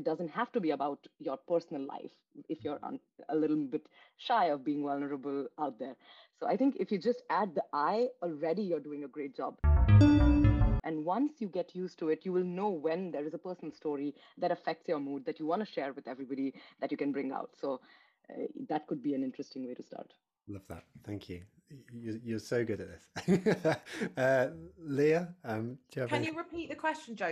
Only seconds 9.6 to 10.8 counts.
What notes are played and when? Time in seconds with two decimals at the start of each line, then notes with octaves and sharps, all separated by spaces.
9.64 D2
9.76 A#1
9.88 G#2
10.01 D4
10.20 B1
10.44 A2
10.61 F#1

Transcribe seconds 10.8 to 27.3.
And once you get used to it, you will know when there is a personal story that affects your mood that you want to share with everybody that you can bring out. So uh, that could be an interesting way to start. Love that. Thank you. You're, so good at this. uh, Lea, um, you can any... you repeat the question, Joe?